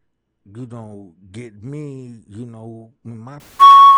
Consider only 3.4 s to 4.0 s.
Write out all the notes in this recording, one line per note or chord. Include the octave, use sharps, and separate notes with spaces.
C#6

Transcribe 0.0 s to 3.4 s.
you know, get me, you know, my